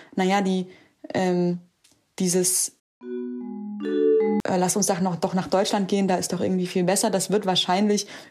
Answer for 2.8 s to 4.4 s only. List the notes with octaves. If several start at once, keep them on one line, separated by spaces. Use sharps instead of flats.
B3 F#4
G#3
D4 F#4 A4
G#3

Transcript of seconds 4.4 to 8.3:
äh, lass uns doch noch doch nach Deutschland gehen, da ist doch irgendwie viel besser, das wird wahrscheinlich